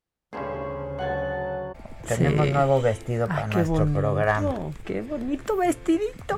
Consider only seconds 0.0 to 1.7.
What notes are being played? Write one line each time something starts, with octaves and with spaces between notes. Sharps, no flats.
A1 D2 G2 C#3 C#4 G#4 C5 C#5
C#2 F#3 F#5 G#5 A5